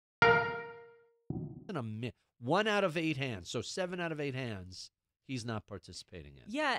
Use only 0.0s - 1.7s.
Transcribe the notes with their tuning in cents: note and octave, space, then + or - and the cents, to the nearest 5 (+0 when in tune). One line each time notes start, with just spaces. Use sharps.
A#4 +0 F5 +0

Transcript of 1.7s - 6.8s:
an a mi- one out of eight hands. So seven out of eight hands he's not participating in. Yeah,